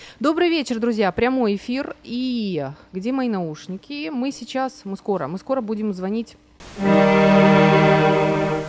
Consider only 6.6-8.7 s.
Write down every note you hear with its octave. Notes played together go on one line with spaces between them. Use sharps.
D#3 G3